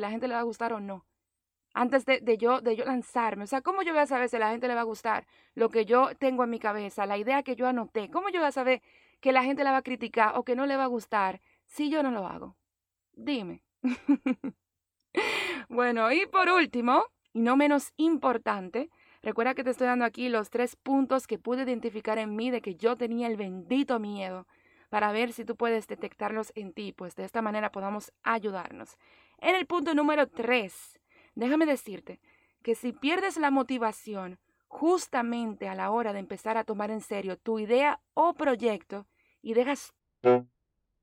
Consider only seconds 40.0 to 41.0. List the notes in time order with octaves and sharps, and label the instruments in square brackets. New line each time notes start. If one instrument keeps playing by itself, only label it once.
[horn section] B2